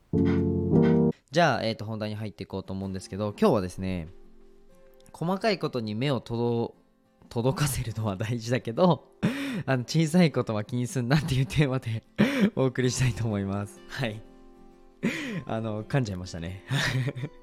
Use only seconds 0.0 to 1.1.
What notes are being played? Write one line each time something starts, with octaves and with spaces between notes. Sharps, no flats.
F#2 C#3 F3 A3
E3 G3 A#3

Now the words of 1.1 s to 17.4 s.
じゃあ、えっ、ー、と、本題に入っていこうと思うんですけど、今日はですね、細かいことに目を届かせるのは大事だけど、あの小さいことは気にすんなっていうテーマでお送りしたいと思います。はい。あの、噛んじゃいましたね。